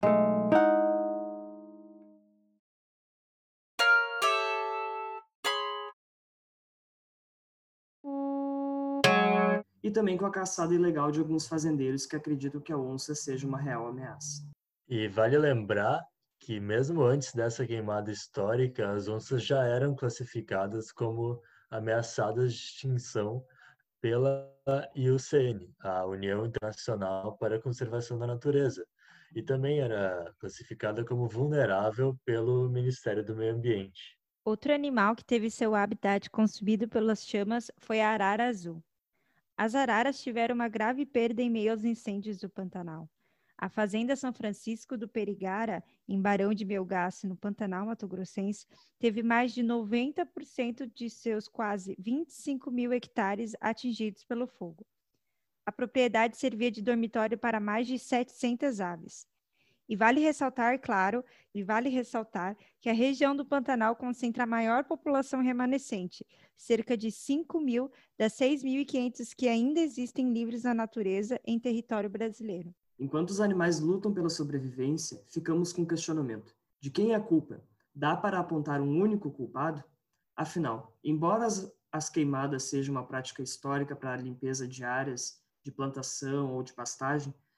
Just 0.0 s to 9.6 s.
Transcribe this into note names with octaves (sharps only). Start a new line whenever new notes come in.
B1 G#3 A3
D#4 E4 F#5
A#4 C#5 F5
G4 A4 C#5 E5
G#4 C#5 B5 C6
C#4
F#3 G#3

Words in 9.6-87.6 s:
e também com a caçada ilegal de alguns fazendeiros que acreditam que a onça seja uma real ameaça. E vale lembrar que, mesmo antes dessa queimada histórica, as onças já eram classificadas como ameaçadas de extinção pela IUCN, a União Internacional para a Conservação da Natureza, e também era classificada como vulnerável pelo Ministério do Meio Ambiente. Outro animal que teve seu habitat consumido pelas chamas foi a arara azul. As araras tiveram uma grave perda em meio aos incêndios do Pantanal. A Fazenda São Francisco do Perigara, em Barão de Melgaço, no Pantanal Mato Grossense, teve mais de 90% de seus quase 25 mil hectares atingidos pelo fogo. A propriedade servia de dormitório para mais de 700 aves. E vale ressaltar, claro, e vale ressaltar que a região do Pantanal concentra a maior população remanescente, cerca de 5 mil das 6.500 que ainda existem livres na natureza em território brasileiro. Enquanto os animais lutam pela sobrevivência, ficamos com o questionamento: de quem é a culpa? Dá para apontar um único culpado? Afinal, embora as, as queimadas sejam uma prática histórica para a limpeza de áreas de plantação ou de pastagem,